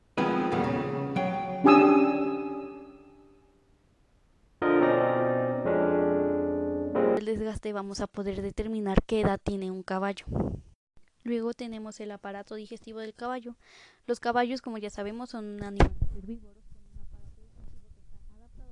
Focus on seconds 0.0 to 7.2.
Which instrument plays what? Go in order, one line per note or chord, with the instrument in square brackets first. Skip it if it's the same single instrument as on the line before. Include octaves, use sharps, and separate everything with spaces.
[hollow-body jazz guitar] D#3 F3 G#3 B3 C4 B4
E2 A#2 G3 A3 B3
C#3
F#3 G5
[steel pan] C#4 D4 G4 G#5 D#6 E6
[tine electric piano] D3 F3 F4 A#4 D#5
B2 C4 C#4 D#4 D5 A#6
F2 G#3 C#4 D4
A#2 C#3 G3 G#3 C4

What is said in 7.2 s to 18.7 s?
del desgaste vamos a poder determinar qué edad tiene un caballo. Luego tenemos el aparato digestivo del caballo. Los caballos, como ya sabemos, son animales herbívoros un aparato digestivo que está adaptado